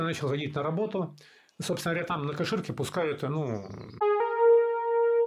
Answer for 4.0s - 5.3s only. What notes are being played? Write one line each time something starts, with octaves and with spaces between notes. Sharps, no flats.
G#4
A#4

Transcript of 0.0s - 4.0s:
Он начал ходить на работу. Собственно говоря, там на коширке пускают, ну,